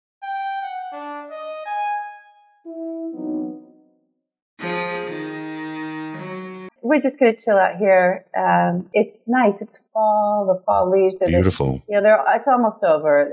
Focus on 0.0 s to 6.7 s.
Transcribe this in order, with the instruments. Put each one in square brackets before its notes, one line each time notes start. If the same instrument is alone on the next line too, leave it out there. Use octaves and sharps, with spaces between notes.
[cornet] G5
F#5
D4
D#5
G#5
[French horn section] E4
E3 F#3 B3 C4 D#4
[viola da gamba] F3 G#4
D#3
F#3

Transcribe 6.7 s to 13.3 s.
We're just going to chill out here. Um, it's nice. It's fall. The fall leaves are Beautiful. Yeah, they're, it's almost over.